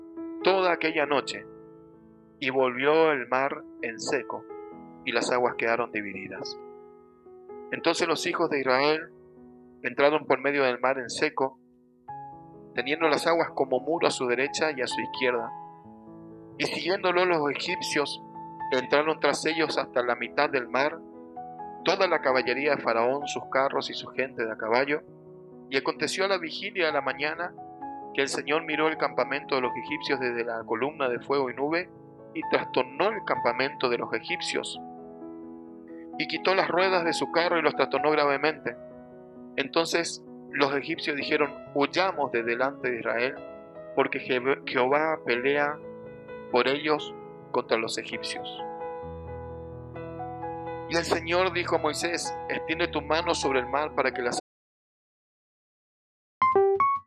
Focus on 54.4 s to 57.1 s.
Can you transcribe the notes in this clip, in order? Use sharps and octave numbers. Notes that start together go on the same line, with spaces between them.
C6
G4
C#6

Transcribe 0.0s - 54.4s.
toda aquella noche, y volvió el mar en seco, y las aguas quedaron divididas. Entonces los hijos de Israel entraron por medio del mar en seco, teniendo las aguas como muro a su derecha y a su izquierda, y siguiéndolo los egipcios entraron tras ellos hasta la mitad del mar, toda la caballería de Faraón, sus carros y su gente de a caballo, y aconteció a la vigilia de la mañana que el Señor miró el campamento de los egipcios desde la columna de fuego y nube, y trastornó el campamento de los egipcios, y quitó las ruedas de su carro y los trastornó gravemente. Entonces los egipcios dijeron, huyamos de delante de Israel, porque Jehová pelea por ellos contra los egipcios. Y el Señor dijo a Moisés, extiende tu mano sobre el mar para que las